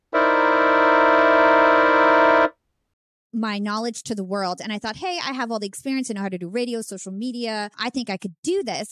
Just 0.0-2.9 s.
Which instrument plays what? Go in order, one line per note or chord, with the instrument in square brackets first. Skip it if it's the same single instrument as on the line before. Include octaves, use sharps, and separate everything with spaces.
[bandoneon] D#4 E4 A#4 C5 D5 E5